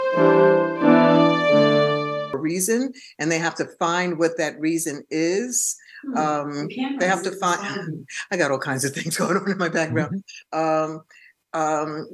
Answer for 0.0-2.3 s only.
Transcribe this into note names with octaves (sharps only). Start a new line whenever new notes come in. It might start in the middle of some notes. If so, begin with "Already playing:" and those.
Already playing: C5
E3 G3 D4
E3 B3 D4 D5
D3 A3 D4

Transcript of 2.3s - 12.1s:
a reason, and they have to find what that reason is. Hmm. Um, they have to find. I got all kinds of things going on in my background. Mm-hmm. Um, um,